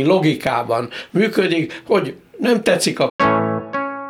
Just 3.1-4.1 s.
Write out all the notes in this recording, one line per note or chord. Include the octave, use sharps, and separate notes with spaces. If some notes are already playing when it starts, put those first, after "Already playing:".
A2 E3 A3 C#4 C#5
C#4 C#5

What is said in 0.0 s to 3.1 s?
logikában működik, hogy nem tetszik a